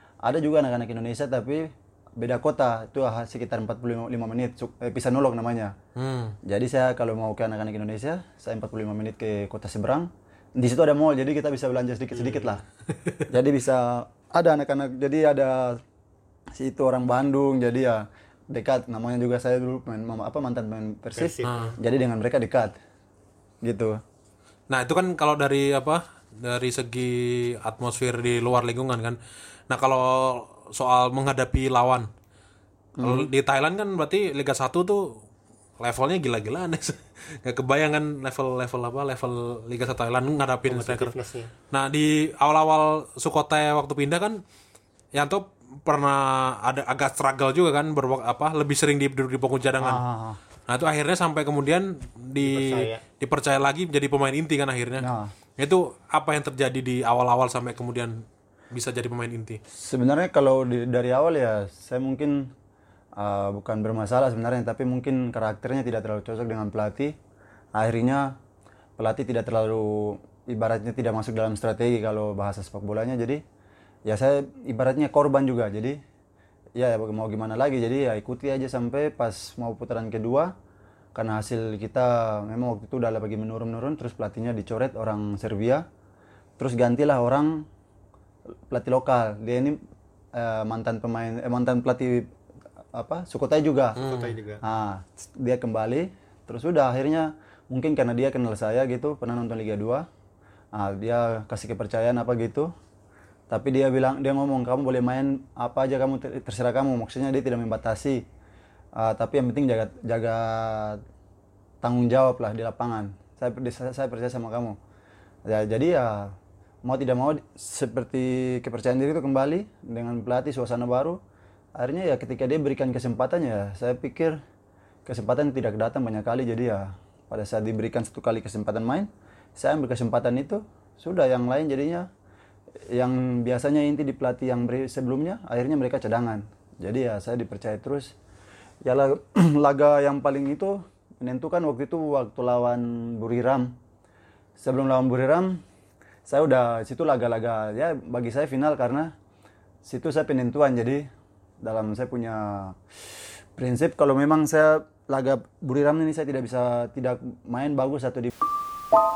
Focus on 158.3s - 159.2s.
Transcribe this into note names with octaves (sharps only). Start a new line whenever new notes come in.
D6
E5 A5 C6 D#6